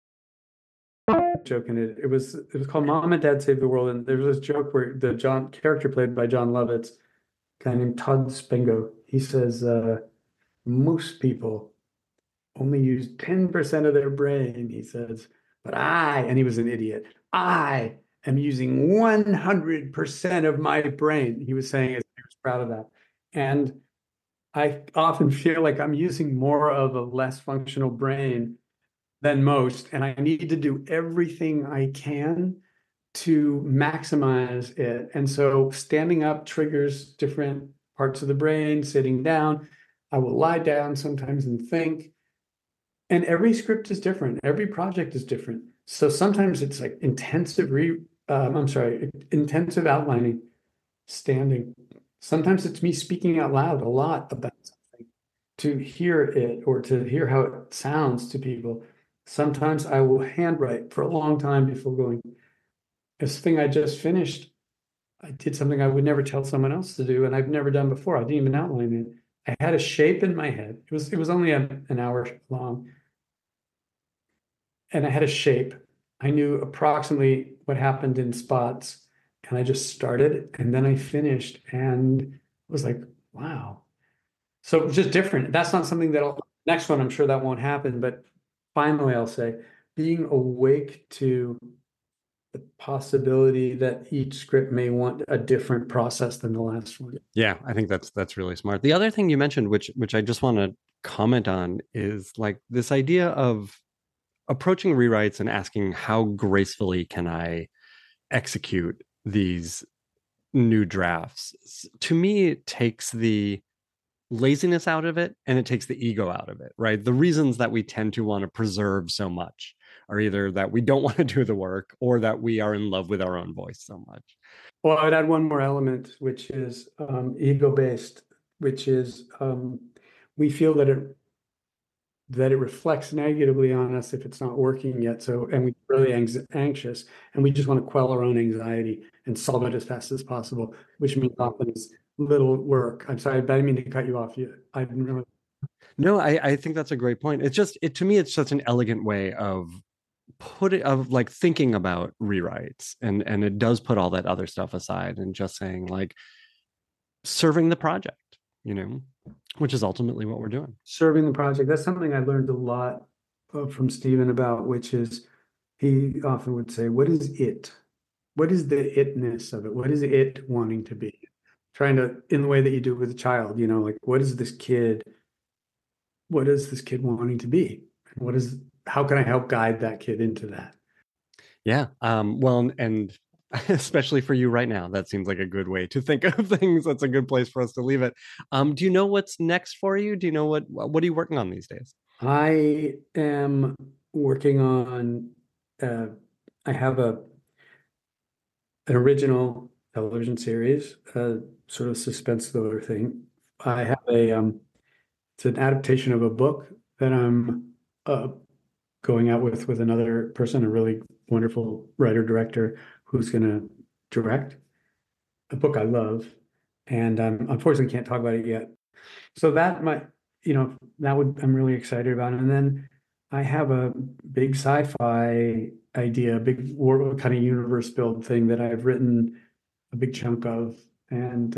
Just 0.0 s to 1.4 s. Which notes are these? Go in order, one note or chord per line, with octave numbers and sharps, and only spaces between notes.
A3
E4
F4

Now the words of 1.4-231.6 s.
joke in it. It was it was called Mom and Dad Save the World, and there was this joke where the John character played by Jon Lovitz, guy named Tod Spengo, he says, uh, most people only use 10% of their brain, he says. But I, and he was an idiot, I am using 100% of my brain. He was saying he was proud of that. And I often feel like I'm using more of a less functional brain than most, and I need to do everything I can to maximize it. And so standing up triggers different parts of the brain, sitting down. I will lie down sometimes and think. And every script is different. Every project is different. So sometimes it's like intensive re um, I'm sorry, intensive outlining, standing. Sometimes it's me speaking out loud a lot about something to hear it or to hear how it sounds to people. Sometimes I will handwrite for a long time before going. This thing I just finished, I did something I would never tell someone else to do, and I've never done before. I didn't even outline it. I had a shape in my head. It was it was only a, an hour long, and I had a shape. I knew approximately what happened in spots, and I just started, and then I finished, and was like, wow. So it was just different. That's not something that I'll next one. I'm sure that won't happen, but finally, I'll say being awake to the possibility that each script may want a different process than the last one. Yeah, I think that's that's really smart. The other thing you mentioned, which which I just want to comment on, is like this idea of approaching rewrites and asking how gracefully can I execute these new drafts. To me, it takes the laziness out of it and it takes the ego out of it, right? The reasons that we tend to want to preserve so much are either that we don't want to do the work or that we are in love with our own voice so much. Well, I'd add one more element, which is um, ego based, which is um, we feel that it that it reflects negatively on us if it's not working yet. So, and we're really anxious, and we just want to quell our own anxiety and solve it as fast as possible, which means often is little work. I'm sorry, I didn't mean to cut you off. You, I didn't really. No, I, I think that's a great point. It's just it to me, it's such an elegant way of put it of like thinking about rewrites, and and it does put all that other stuff aside and just saying like serving the project, you know, which is ultimately what we're doing. Serving the project. That's something I learned a lot from Steven about, which is he often would say, "What is it? What is the itness of it? What is it wanting to be?" trying to in the way that you do with a child you know like what is this kid what is this kid wanting to be what is how can i help guide that kid into that yeah um well and especially for you right now. That seems like a good way to think of things. That's a good place for us to leave it. Um do you know what's next for you? Do you know what what are you working on these days? I am working on uh i have a an original television series, uh, sort of suspense thriller thing. I have a um, it's an adaptation of a book that I'm uh, going out with with another person, a really wonderful writer director who's going to direct a book I love, and um, unfortunately can't talk about it yet. So that might you know that would I'm really excited about, and then I have a big sci-fi idea, a big world kind of universe build thing that I've written a big chunk of. And